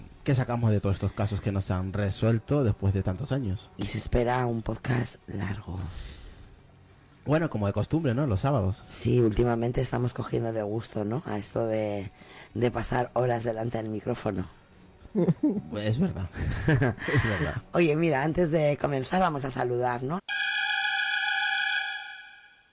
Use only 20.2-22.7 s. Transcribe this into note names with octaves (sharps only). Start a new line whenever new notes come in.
G5 G#5 F#6 G#6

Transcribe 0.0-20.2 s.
qué sacamos de todos estos casos que nos han resuelto después de tantos años. Y se espera un podcast largo. Bueno, como de costumbre, ¿no? Los sábados. Sí, últimamente estamos cogiendo de gusto, ¿no? A esto de, de pasar horas delante del micrófono. Es verdad. es verdad. Oye, mira, antes de comenzar vamos a saludar, ¿no?